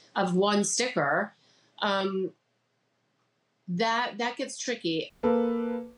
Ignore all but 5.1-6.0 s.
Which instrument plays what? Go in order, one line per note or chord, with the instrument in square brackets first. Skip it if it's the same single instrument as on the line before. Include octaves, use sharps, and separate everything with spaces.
[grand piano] A#3 A4 B4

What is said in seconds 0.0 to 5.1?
of one sticker. Um, that that gets tricky.